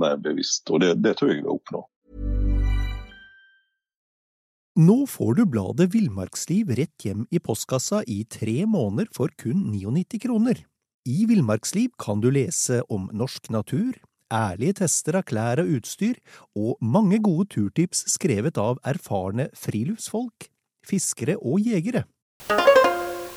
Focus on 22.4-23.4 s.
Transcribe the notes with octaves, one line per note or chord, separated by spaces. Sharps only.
G#3
F4
C#5
C5
F4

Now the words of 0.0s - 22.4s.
mer bevisst. Og det, det tror jeg vi oppnå. Nå får du bladet Villmarksliv rett hjem i postkassa i tre måneder for kun 99 kroner. I Villmarksliv kan du lese om norsk natur, ærlige tester av klær og utstyr, og mange gode turtips skrevet av erfarne friluftsfolk, fiskere og jegere.